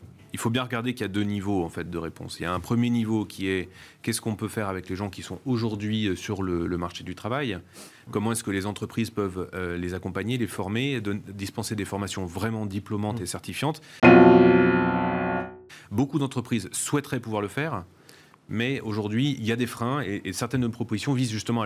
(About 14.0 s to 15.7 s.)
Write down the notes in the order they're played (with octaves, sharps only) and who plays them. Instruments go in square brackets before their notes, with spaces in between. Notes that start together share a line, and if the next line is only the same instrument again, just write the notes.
[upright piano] B1 F2 F4 F#4 D#7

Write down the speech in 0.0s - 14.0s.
il faut bien regarder qu'il y a deux niveaux en fait de réponse. Il y a un premier niveau qui est qu'est-ce qu'on peut faire avec les gens qui sont aujourd'hui euh, sur le, marché du travail? Comment est-ce que les entreprises peuvent les accompagner, les former, dispenser des formations vraiment diplômantes et certifiantes?